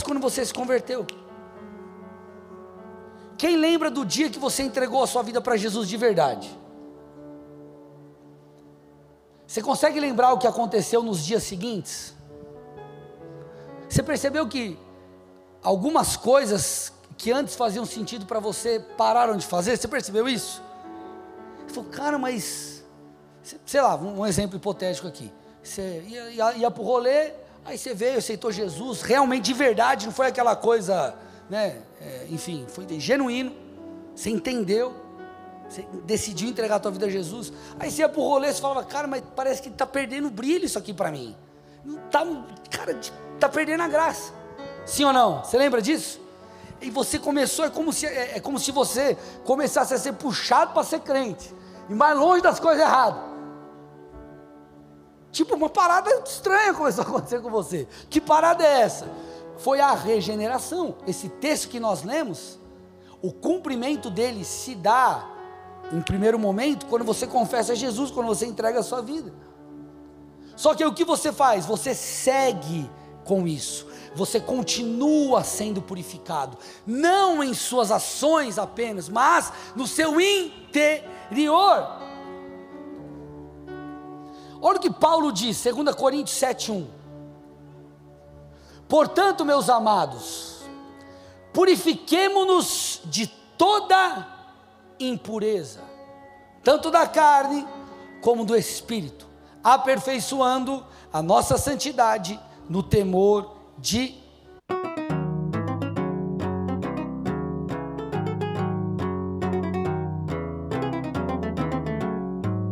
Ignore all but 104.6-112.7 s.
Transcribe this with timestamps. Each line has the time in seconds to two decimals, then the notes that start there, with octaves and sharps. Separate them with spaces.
104.71 F#4
104.84 E4
104.97 D#4
105.10 D#2 D#3 F#3 C#4
105.53 G#2 E3 A3
105.68 C4
105.82 C#4
105.96 D#2 C#3 F#3 C#4
106.40 F#2 C#3 F#3 D#4
106.68 C4
106.82 C2 C3 E3 C#4
106.97 D#4
107.26 D#2 C#3 F#3
107.69 C#2 C#3 E3
107.99 A4
108.12 G#2 D#3 F#3 G#4
108.26 A4
108.41 G#4
108.55 G#2 D#3 F#3
108.99 F#2 C#3 F#3
109.42 F#2 C#3 F#3 F#4
109.53 F#4
109.63 E4
109.74 F#4
109.85 F#2 D#3 F#3
110.28 E2 C#3 E3
110.71 C#2 C3 E3 A4
110.82 G#4
110.93 E4
111.04 D#4
111.14 E2 C#3 F#3 C#4
111.29 C4
111.43 A3
111.57 D#2 C#3 E3 C4
111.72 C4
111.86 A3
112.01 C#2 C#3 F#3
112.44 G#2 F#3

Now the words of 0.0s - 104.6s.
quando você se converteu. Quem lembra do dia que você entregou a sua vida para Jesus de verdade? Você consegue lembrar o que aconteceu nos dias seguintes? Você percebeu que algumas coisas que antes faziam sentido para você pararam de fazer? Você percebeu isso? Você falou, cara, mas. Sei lá, um exemplo hipotético aqui. Você ia, ia, ia rolê, aí você veio, aceitou Jesus, realmente de verdade, não foi aquela coisa né? É, enfim, foi genuíno, você entendeu, você decidiu entregar a tua vida a Jesus. Aí você ia pro rolê e falava, cara, mas parece que está perdendo brilho isso aqui para mim. Tá, cara, tá perdendo a graça. Sim ou não? Você lembra disso? E você começou, é como se, é, é como se você começasse a ser puxado para ser crente. E mais longe das coisas erradas. Tipo, uma parada estranha começou a acontecer com você. Que parada é essa? Foi a regeneração. Esse texto que nós lemos, o cumprimento dele se dá, em primeiro momento, quando você confessa Jesus, quando você entrega a sua vida. Só que o que você faz? Você segue com isso. Você continua sendo purificado, não em suas ações apenas, mas no seu interior. Olha o que Paulo diz, 2 Coríntios 7:1. Portanto, meus amados, purifiquemo-nos de toda impureza, tanto da carne como do espírito, aperfeiçoando a nossa santidade no temor de